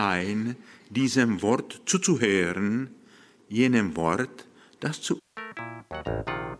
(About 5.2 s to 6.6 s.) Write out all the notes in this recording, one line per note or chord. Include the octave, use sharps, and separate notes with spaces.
A3 A#4
A#2 E4
D#2 F#3 F#5
A1 F2 A#5
A#1 C3 D#3 F4 F#5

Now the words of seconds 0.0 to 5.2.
ein, diesem Wort zuzuhören, jenem Wort, das zu